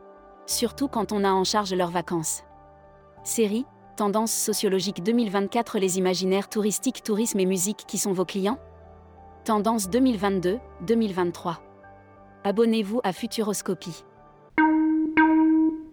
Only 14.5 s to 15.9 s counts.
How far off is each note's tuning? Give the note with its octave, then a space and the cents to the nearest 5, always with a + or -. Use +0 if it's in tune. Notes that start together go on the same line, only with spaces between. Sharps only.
D#4 +20
D#4 +35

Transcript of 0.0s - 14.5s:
Surtout quand on a en charge leurs vacances. Série, Tendance sociologique 2024 Les imaginaires touristiques, tourisme et musique qui sont vos clients? Tendance 2022-2023. Abonnez-vous à Futuroscopie.